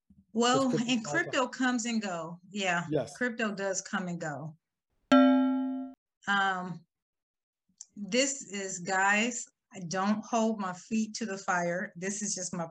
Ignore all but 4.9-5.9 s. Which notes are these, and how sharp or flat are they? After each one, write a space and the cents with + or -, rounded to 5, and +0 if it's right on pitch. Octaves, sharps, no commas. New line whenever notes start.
C4 +0 D5 -10 F5 +0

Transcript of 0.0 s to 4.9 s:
Well, crypto and crypto comes and go. Yeah. Yes. Crypto does come and go.